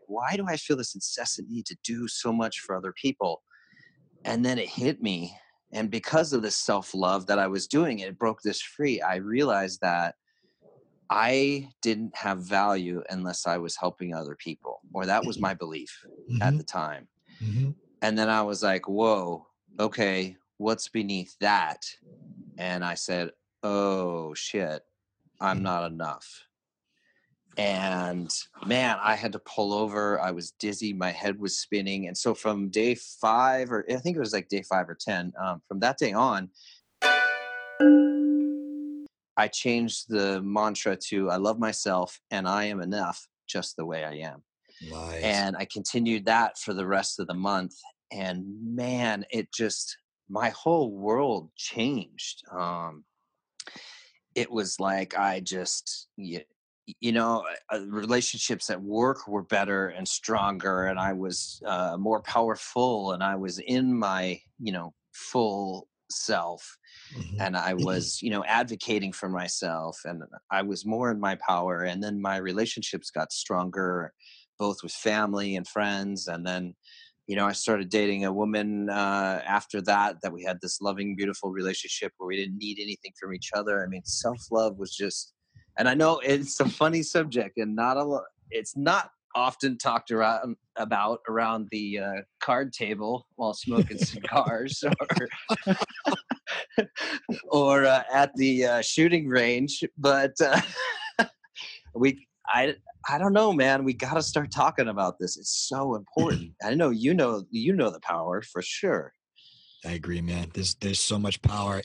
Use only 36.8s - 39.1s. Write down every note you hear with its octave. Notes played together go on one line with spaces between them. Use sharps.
B4 D5 F#5
D4 C5